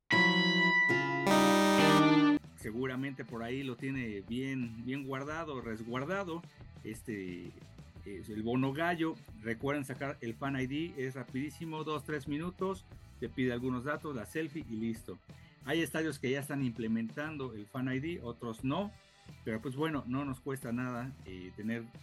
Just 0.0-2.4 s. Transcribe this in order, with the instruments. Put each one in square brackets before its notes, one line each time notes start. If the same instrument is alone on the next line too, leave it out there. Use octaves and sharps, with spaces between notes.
[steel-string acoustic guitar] F3 F#3 E4 [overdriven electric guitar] B5
[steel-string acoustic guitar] C#3 E4 F4
[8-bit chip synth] G3 D#4
[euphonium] D#3 [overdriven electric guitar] D4 [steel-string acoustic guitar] G4